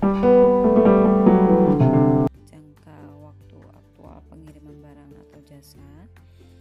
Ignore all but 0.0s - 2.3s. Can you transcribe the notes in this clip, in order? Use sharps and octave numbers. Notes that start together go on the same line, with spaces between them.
G3
B3
B3
A3
A3
G3
G3
F#3
E3
D3
C3
D3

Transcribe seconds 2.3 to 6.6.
jangka waktu aktual pengiriman barang atau jasa.